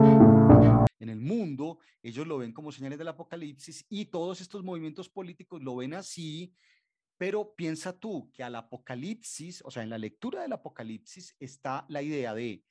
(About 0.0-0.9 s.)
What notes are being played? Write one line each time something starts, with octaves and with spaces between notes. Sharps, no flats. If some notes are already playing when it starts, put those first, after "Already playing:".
Already playing: C#3 A3
A2
A#1